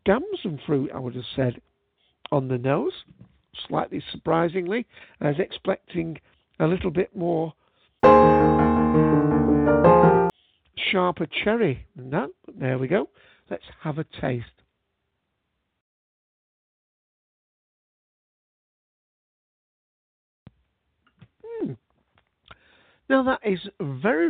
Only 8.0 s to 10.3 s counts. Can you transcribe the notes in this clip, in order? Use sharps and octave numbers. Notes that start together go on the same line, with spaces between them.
D#2 G#4 C5
D#3
D#2
D#2
D#2
D#3
D3
D#2
D3
D#2 A#4 D5
F3 G#4 C5
F3 G4 A#4
G4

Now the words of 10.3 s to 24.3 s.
sharper cherry than that. There we go. Let's have a taste. Mm. Now that is very